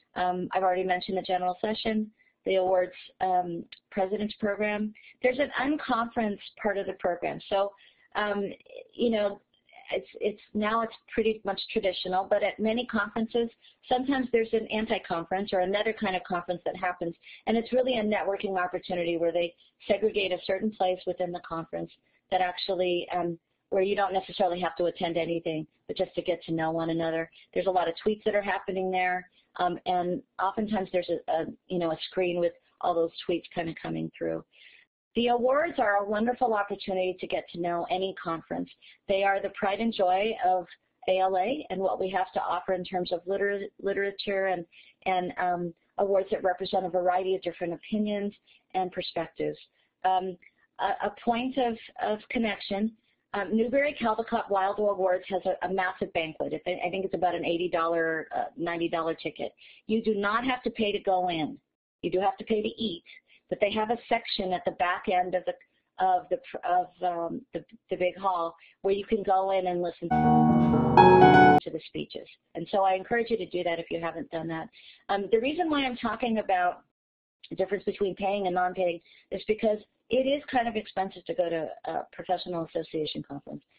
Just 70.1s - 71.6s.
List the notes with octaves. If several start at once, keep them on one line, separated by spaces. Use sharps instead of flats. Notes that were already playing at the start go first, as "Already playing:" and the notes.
Already playing: D#2 F#5
D#2
F2
F1
F#3 G#5
D3 F#5
F#5